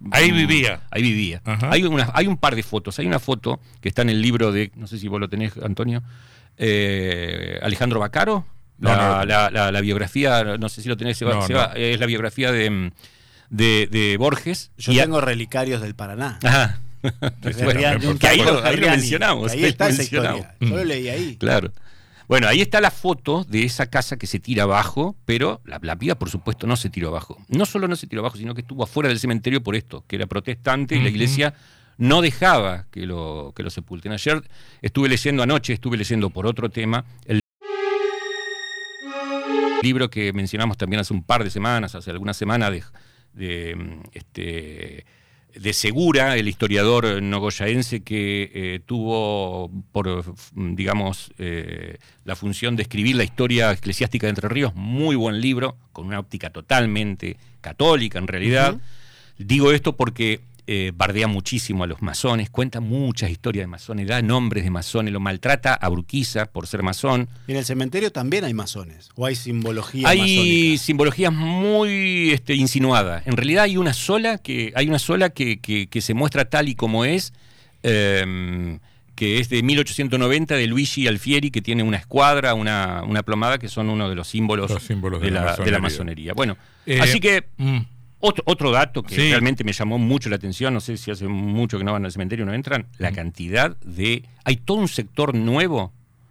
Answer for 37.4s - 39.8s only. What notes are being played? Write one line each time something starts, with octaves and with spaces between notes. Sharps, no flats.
G4 G#4
A#6
C#4 D#6
G#4 A4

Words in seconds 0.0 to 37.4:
ahí vivía. Ahí vivía. Hay, una, hay un par de fotos. Hay una foto que está en el libro de, no sé si vos lo tenés, Antonio, eh, Alejandro Bacaro. La, no, no, la, la, la, biografía, no sé si lo tenés, se va, se va, es la biografía de, de, de Borges. Yo tengo a, relicarios del Paraná. Ajá. bueno, que ahí lo, ahí lo mencionamos. Ahí está esa historia. Yo lo leí ahí. Claro. Bueno, ahí está la foto de esa casa que se tira abajo, pero la, la piba, por supuesto, no se tiró abajo. No solo no se tiró abajo, sino que estuvo afuera del cementerio por esto, que era protestante y uh -huh. la iglesia no dejaba que lo, que lo sepulten. Ayer estuve leyendo, anoche estuve leyendo por otro tema, el